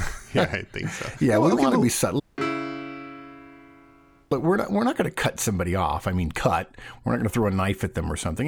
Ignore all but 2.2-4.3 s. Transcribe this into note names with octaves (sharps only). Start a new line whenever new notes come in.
C#3 E4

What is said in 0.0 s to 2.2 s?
Yeah, I think so. Yeah, Well, we want to people- be subtle.